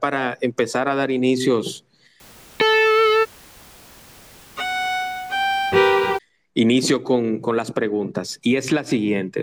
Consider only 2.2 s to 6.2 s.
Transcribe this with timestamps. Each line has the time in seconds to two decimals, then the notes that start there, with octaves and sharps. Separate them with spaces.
2.61 A4
4.57 F#5
5.30 G5
5.73 G4 A#4 B4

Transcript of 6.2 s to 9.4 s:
inicio con, con las preguntas, y es la siguiente.